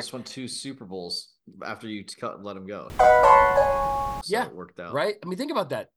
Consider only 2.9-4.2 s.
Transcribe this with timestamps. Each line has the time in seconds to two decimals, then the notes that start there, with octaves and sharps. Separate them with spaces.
2.99 B4 D#5 F5 F#5 B5
3.23 C#5 F#5 A5 B5 C6
3.56 C#5 G#5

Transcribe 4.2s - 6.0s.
So yeah, it worked out. Right. I mean, think about that.